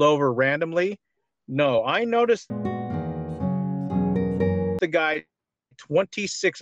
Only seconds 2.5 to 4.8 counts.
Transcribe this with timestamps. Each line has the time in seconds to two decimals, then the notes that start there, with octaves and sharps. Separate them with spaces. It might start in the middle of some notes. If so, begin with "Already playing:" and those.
Already playing: A#2 G#3 B3
2.65 F#4
2.90 E2 D#3 A#3
3.40 C#3 F#3 C#4
3.90 E2 B2 F#3 C#4 G#4
4.16 A#4
4.40 F#2 E3 A#3 A#4